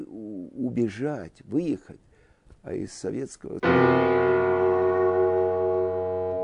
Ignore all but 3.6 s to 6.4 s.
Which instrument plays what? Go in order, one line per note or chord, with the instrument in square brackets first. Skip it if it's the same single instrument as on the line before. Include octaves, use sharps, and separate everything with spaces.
[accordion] F#2 [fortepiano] C3 F3 B3 [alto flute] F#4